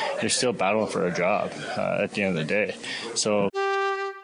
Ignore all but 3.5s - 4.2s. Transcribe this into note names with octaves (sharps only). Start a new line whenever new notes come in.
G4